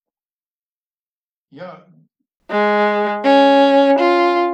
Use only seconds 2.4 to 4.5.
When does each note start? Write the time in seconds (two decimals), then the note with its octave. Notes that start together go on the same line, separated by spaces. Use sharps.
2.51 G#3
3.24 C#4
3.99 F4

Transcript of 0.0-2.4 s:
Ja,